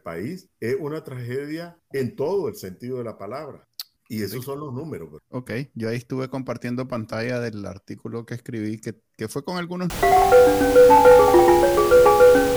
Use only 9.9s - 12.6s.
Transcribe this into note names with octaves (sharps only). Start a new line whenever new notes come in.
G4 F5
F#5
G4
G5
B4 G5
D4
C#4
B4
C#4 A5
G#5
B4 G5
G#5
G#4
G5
F4
G5
F4 G#5
C#5
G#4
B4
G#4 G#5
B4
C#4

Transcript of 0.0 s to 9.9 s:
país. Es una tragedia en todo el sentido de la palabra. Y esos son los números. Pues. Ok, yo ahí estuve compartiendo pantalla del artículo que escribí, que, que fue con algunos